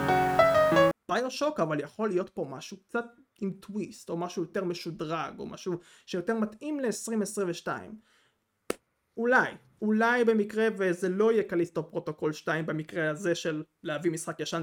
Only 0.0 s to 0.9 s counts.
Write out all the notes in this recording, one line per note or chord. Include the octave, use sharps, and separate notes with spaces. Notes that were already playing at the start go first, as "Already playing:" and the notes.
Already playing: D#2 C#3 F#3
F#4
E5
D#5
E3 C#5